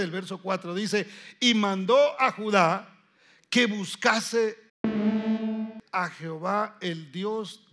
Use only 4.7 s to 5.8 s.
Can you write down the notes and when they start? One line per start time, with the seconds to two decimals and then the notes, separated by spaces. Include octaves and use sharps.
4.84 A3
4.95 G#3
5.06 A3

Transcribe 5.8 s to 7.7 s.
a Jehová, el Dios